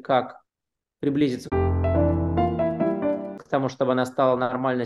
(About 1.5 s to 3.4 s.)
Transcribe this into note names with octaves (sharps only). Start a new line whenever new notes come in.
F1 G4
E5
E3 D4 D5
A#3 F4 F5
E4 E5
G3 E4 E5
D4 D5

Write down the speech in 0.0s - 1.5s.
как приблизиться